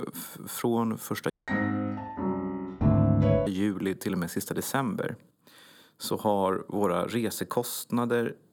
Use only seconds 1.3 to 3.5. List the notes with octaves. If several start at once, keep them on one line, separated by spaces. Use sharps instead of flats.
G#2 C4 A#6
A5
C2 F#2
G#1 D2 C4 D4 E4
B4 C#5 E5